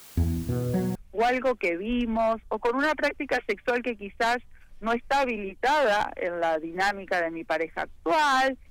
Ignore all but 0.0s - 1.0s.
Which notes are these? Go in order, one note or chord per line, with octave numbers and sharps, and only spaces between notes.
E2
B2
F#3